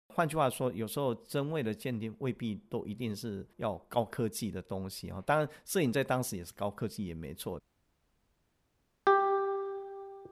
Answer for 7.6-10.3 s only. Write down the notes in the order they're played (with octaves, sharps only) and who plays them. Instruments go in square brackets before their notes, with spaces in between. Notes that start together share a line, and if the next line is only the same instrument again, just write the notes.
[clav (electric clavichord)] G4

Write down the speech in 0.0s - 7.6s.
换句话说，有时候真伪的鉴定未必都一定是要高科技的东西啊。当然，摄影在当时也是高科技，也没错。